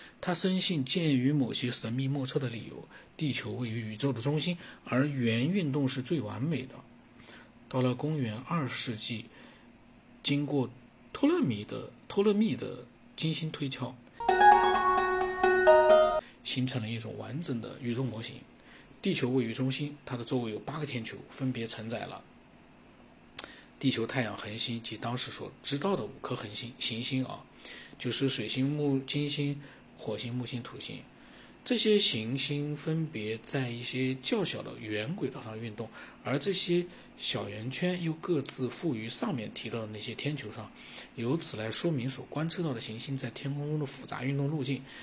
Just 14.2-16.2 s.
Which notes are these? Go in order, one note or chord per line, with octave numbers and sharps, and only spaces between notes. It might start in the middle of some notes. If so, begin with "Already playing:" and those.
Already playing: A#4
F#4 F#5
G#5
F#4 A#5
C#6
F#4 C#6
F#4
F#4
F#4
D#5 A#5
D#5 F5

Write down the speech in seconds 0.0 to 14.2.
他深信，鉴于某些神秘莫测的理由，地球位于宇宙的中心，而圆运动是最完美的。到了公元二世纪。”经过托勒密的托勒密的精心推敲，